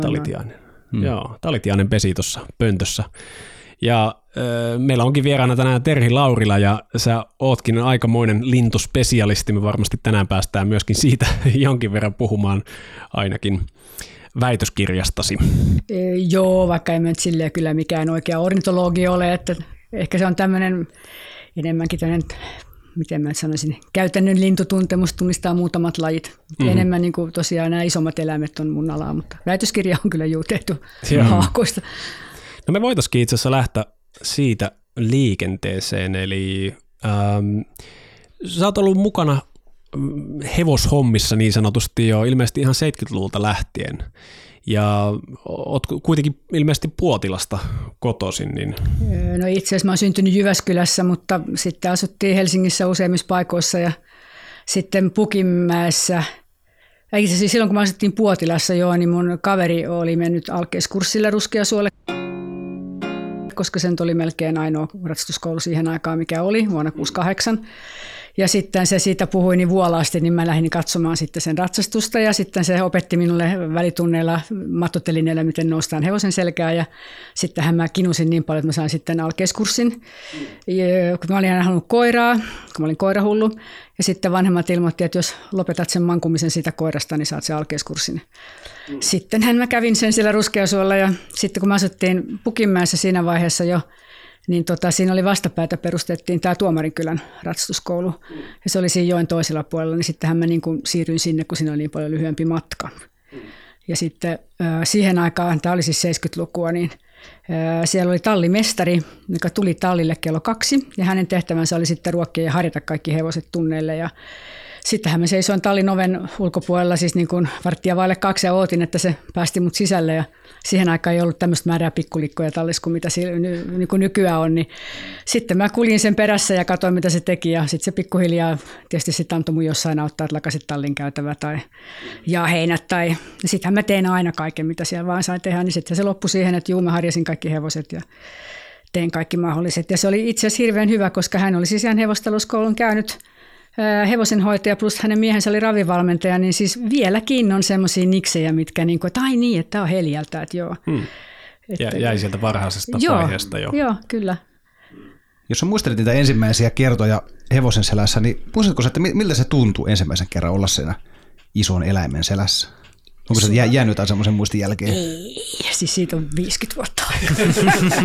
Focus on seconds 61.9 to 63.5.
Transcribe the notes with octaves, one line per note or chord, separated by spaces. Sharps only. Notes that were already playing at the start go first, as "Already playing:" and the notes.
F#2 C#3 F#3 F4
A#2 F3 G#3 C#4 F4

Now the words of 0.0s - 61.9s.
talitiainen. Hmm. Joo, talitiainen pesi tuossa pöntössä. Ja äh, meillä onkin vieraana tänään Terhi Laurila ja sä ootkin aikamoinen lintuspesialisti. Me varmasti tänään päästään myöskin siitä jonkin verran puhumaan ainakin väitöskirjastasi. E, joo, vaikka ei nyt silleen kyllä mikään oikea ornitologi ole, että ehkä se on tämmöinen enemmänkin tämmöinen, miten mä sanoisin, käytännön lintutuntemus tunnistaa muutamat lajit. Mm-hmm. Enemmän niin kuin tosiaan nämä isommat eläimet on mun alaa, mutta väitöskirja on kyllä juu tehty Joo. haakoista. No me voitaisiin itse asiassa lähteä siitä liikenteeseen, eli ähm, sä oot ollut mukana hevoshommissa niin sanotusti jo ilmeisesti ihan 70-luvulta lähtien. Ja oot ku- kuitenkin ilmeisesti Puotilasta kotoisin, niin Öö, No itse asiassa mä oon syntynyt Jyväskylässä, mutta sitten asuttiin Helsingissä useimmissa paikoissa ja sitten Pukinmäessä. Itse asiassa silloin kun mä asuttiin Puotilassa joo, niin mun kaveri oli mennyt alkeiskurssille Ruskeasuolle,